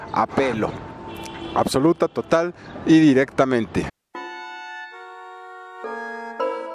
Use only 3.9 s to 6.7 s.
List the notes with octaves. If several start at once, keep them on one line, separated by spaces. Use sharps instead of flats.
F4 F#5 A5
F#4 A#4
A#3 A4 G#5
E4 A#4 C5 B5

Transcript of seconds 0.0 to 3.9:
a pelo. Absoluta, total y directamente.